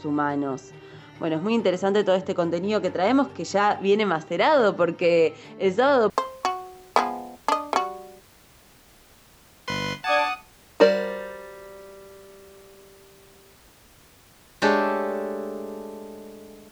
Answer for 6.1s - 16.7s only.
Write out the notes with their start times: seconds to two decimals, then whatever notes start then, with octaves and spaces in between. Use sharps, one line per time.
6.18 C5
6.45 F#4
6.96 F3 G#3 B3
7.48 D4 D#5
7.73 G3 F#4
9.68 G1 B4 C6
10.04 D4 F#5 A5 D6 D#6 G#6
10.80 G3 F#4 A#4 C5 D5
14.62 G#3 A3 D4 G4 A4 C#5